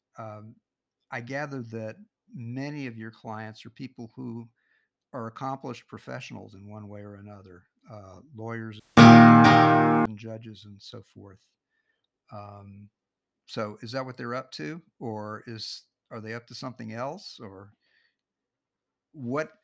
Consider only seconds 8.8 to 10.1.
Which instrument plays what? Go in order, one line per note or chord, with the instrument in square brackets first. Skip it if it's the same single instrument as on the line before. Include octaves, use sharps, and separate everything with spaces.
[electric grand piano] A#2 [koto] D#3 A#3 D#4 G4
[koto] D#3 A#3 D#4 G4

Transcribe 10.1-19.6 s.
and judges and so forth. Um, so is that what they're up to, or is are they up to something else, or what?